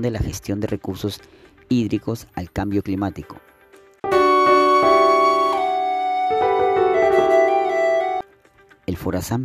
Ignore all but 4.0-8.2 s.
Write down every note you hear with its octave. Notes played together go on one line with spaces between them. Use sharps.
G4
D4 F#4 C#6
D4 F#4
E4 G4
G5
F#5
A4
G4 B4
G4 B4
F#4 A4
A4 E5
G4
F#4 E5
E4 G4
E5
G5
F#5
E5
F#5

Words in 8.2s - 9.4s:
El Forazán